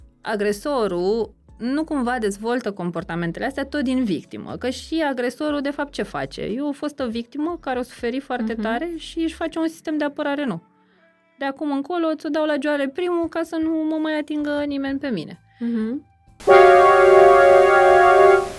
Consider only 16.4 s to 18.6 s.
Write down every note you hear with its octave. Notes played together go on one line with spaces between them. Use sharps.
F#4 G4 C#5 D#5 F5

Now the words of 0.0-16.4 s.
agresorul nu cumva dezvoltă comportamentele astea tot din victimă. Că și agresorul, de fapt, ce face? Eu o fostă victimă care o suferi foarte uh-huh. tare și își face un sistem de apărare nou. De acum încolo ți-o dau la joare primul ca să nu mă mai atingă nimeni pe mine. Uh-huh.